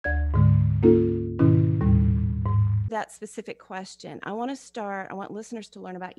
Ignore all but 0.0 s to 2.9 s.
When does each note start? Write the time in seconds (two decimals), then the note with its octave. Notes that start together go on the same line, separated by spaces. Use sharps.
0.04 D2 D5 G#6
0.34 G#2 D3 G#3
0.83 A#3 C#4 D#4 F4 A4
1.39 G#2 B2 D#3 C#4 E4
1.81 D#2 A2 G3
2.46 G#2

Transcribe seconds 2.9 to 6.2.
that specific question, I want to start, I want listeners to learn about